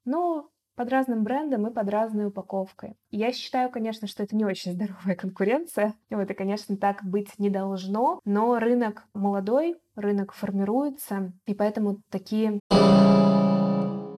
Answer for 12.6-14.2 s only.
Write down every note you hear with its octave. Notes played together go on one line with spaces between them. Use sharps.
G#2 C#3 E3 G3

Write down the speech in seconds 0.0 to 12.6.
но под разным брендом и под разной упаковкой. Я считаю, конечно, что это не очень здоровая конкуренция. Вот, и, конечно, так быть не должно, но рынок молодой, рынок формируется, и поэтому такие